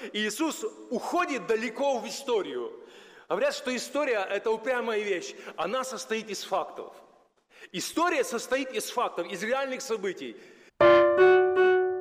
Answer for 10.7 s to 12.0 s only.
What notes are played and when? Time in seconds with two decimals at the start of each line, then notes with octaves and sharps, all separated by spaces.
10.81 F4 D5
11.18 F#4
11.56 F#4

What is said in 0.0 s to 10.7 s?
Иисус уходит далеко в историю. Говорят, что история– это упрямая вещь. Она состоит из фактов. История состоит из фактов, из реальных событий.